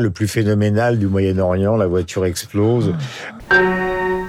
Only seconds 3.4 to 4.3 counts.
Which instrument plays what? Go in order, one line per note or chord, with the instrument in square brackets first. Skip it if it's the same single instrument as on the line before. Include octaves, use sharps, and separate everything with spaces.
[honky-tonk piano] F#3 [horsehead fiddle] A#5 [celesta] G6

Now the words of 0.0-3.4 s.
le plus phénoménal du Moyen-Orient, la voiture explose,